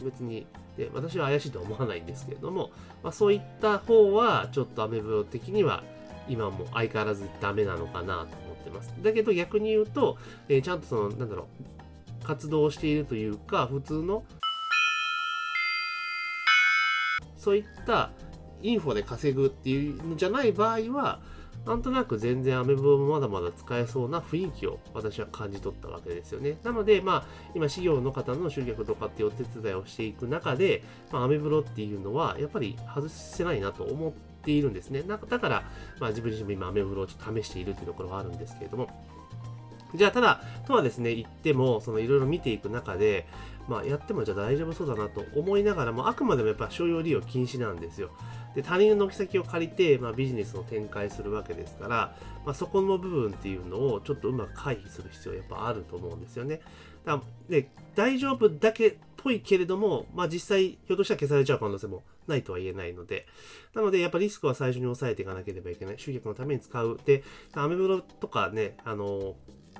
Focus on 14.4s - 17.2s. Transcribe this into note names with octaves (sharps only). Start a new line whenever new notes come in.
E6
F6 A6 D#7 E7
C7
E6 F#6 G6 A6 C#7 D#7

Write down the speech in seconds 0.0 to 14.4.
別にで私は怪しいと思わないんですけれども、まあ、そういった方はちょっとアメブロ的には今も相変わらずダメなのかなと思ってます。だけど逆に言うと、えー、ちゃんとその、なんだろう、活動しているというか、普通の